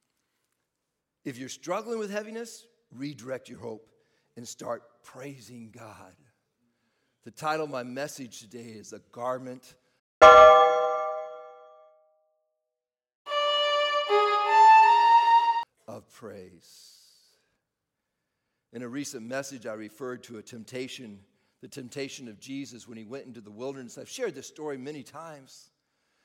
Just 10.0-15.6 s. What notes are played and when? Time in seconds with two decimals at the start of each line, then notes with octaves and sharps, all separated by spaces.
10.22 B4 D#5 G5 C6 D6
13.28 D5
14.08 G#4
14.48 A5
14.85 A#5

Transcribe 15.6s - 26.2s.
of Praise. In a recent message, I referred to a temptation, the temptation of Jesus when he went into the wilderness. I've shared this story many times